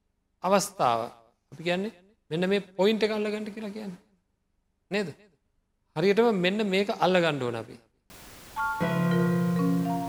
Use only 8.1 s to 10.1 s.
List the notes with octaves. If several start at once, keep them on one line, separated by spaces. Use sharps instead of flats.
A5 C#6 F6
C#3 F3 B4 E5
B2 F4 A#4
C#4 A#4
F5 A#5